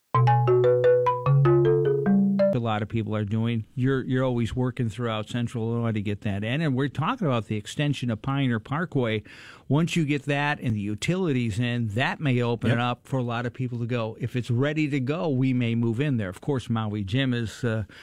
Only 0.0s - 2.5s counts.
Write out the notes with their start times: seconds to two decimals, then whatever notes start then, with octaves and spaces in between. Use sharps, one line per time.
0.15 B2
0.27 G#5
0.48 F#4
0.64 B4
0.84 B4
1.06 B5
1.26 C#3
1.45 F4
1.65 A4
1.85 G#4
2.06 G3
2.39 D5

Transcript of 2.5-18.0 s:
a lot of people are doing? You're you're always working throughout Central Illinois to get that in, and we're talking about the extension of Pioneer Parkway. Once you get that and the utilities in, that may open Yep. it up for a lot of people to go. If it's ready to go, we may move in there. Of course, Maui Jim is uh,